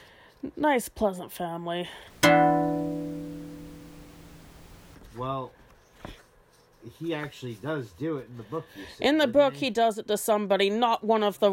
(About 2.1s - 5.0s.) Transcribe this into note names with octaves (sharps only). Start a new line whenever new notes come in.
E3 B3 D4 E5 C6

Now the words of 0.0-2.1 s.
Nice, pleasant family.